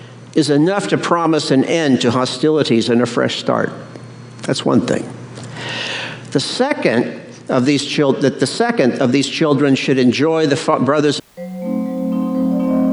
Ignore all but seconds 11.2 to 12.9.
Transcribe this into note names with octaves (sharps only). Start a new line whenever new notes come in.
F#3 C5
A3 C4 D#4
F#3
A3 C4 D#4
F#3 C5
D5
A3 C4 D#4
D#5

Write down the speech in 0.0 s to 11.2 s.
is enough to promise an end to hostilities and a fresh start. That's one thing. The second of these children, that the second of these children should enjoy the brother's